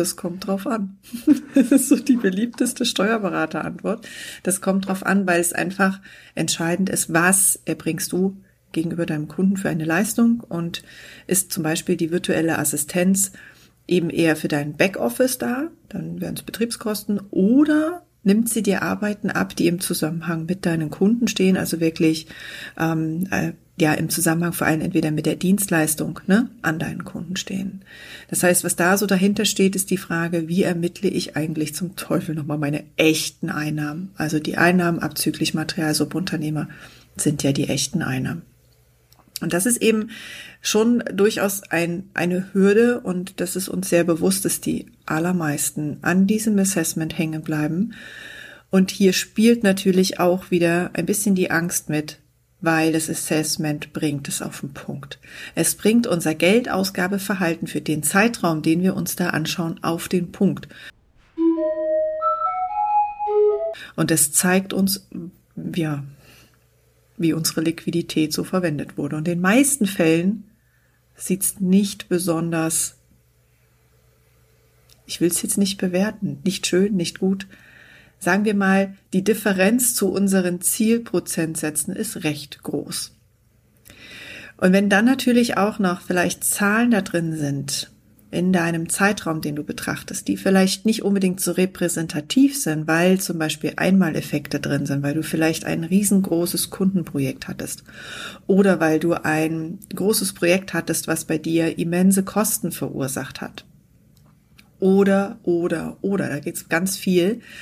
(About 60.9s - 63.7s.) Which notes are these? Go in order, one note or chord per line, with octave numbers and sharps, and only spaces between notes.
E4
D#5
E6
F#5
G#5
G#5
G#4
E5